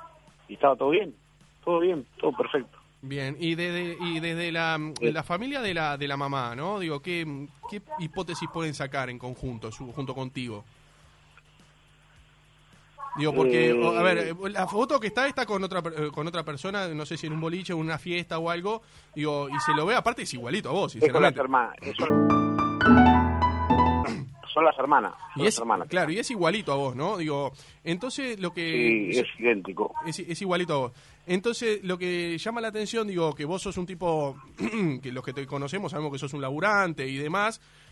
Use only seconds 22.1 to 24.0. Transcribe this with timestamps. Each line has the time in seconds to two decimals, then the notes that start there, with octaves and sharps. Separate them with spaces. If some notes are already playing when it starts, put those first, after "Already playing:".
Already playing: A2 E3 A3 D4
22.30 D6
22.59 D6
22.81 F#6
22.86 E2 B2 A3 E6
22.97 F#5
23.06 A5
23.14 B5
23.42 B5
23.70 E2 B2 B3 A5
23.78 B5
23.86 A5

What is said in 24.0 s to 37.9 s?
las- son las hermanas son Y las es, hermanas claro, y es igualito a vos, ¿no? Digo, entonces lo que... Sí, es idéntico Es, es igualito a vos. Entonces, lo que llama la atención, digo, que vos sos un tipo, que los que te conocemos sabemos que sos un laburante y demás.